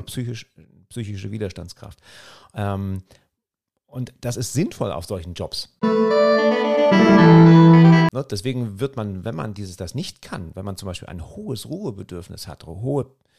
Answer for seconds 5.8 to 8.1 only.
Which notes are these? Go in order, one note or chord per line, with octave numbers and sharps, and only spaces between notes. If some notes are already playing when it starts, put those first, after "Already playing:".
A3 B4
D5
D4
B3
D4
D4
G3 E4
A3
G3
E3 A4
B4
B3
G4
E4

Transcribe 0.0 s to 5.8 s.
psychisch, psychische Widerstandskraft. Ähm, und das ist sinnvoll auf solchen Jobs.